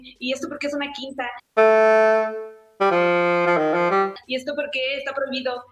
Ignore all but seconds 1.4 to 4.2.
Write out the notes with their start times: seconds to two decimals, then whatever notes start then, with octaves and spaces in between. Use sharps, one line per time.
1.57 A3
2.81 G3
2.91 F3
3.46 F3
3.57 D#3
3.74 F3
3.91 G3